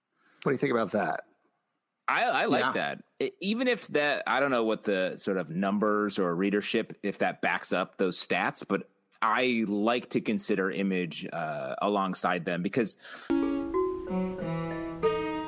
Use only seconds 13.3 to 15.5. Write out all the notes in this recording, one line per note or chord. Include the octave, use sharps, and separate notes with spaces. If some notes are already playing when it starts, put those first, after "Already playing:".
Already playing: C#4 E4
G#4
F#4
F#3 C5
E3 C5
D#5
D#4 A4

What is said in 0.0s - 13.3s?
What do you think about that? I, I like yeah. that. It, even if that, I don't know what the sort of numbers or readership, if that backs up those stats, but I like to consider Image uh, alongside them because